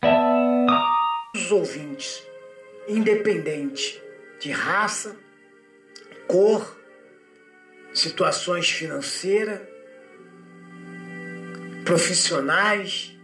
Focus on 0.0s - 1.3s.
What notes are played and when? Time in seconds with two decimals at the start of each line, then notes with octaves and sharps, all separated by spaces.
0.03 B3 D5 E5 A5
0.69 A#5 D6 D#6